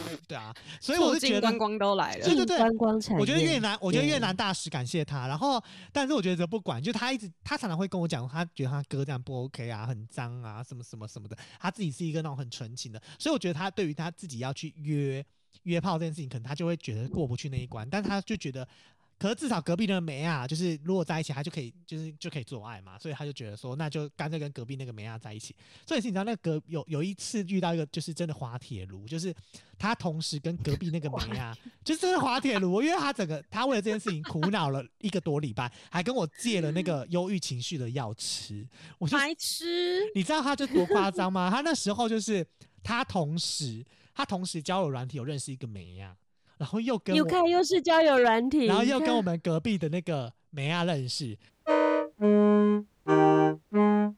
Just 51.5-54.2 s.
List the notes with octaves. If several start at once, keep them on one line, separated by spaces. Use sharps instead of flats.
D#4 A#4 B4 D5 D#5
G#3
D#3 G4
G#3